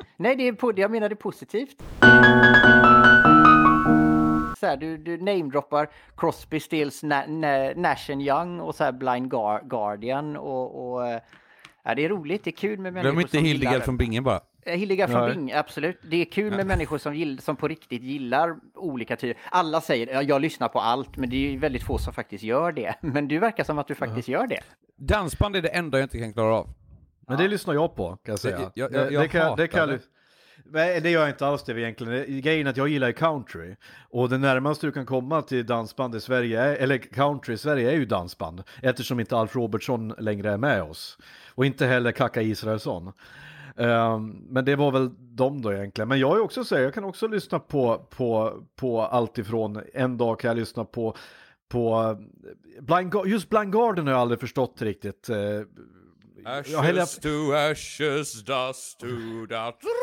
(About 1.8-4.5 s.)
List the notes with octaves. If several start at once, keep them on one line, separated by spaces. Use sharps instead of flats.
B2 A#3 F#6
G#6
G#6
G#6
B2 A#3 F#6
E6
F#6
D#3 A#3 E6
D#6
C#6
D#3 A#3